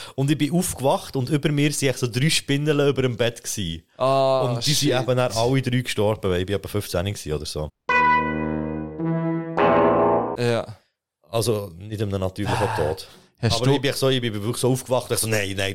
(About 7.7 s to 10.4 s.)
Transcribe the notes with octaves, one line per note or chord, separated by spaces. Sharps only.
D#2 B4
E3
A#1 E2 C3